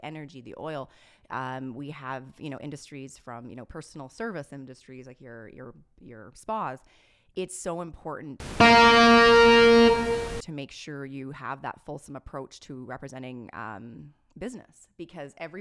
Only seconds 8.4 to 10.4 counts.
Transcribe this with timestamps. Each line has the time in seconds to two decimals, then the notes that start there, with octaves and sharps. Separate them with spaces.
8.61 A#4 F5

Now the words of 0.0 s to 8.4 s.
energy, the oil. Um, we have, you know, industries from, you know, personal service industries like your, your, your spas it's so important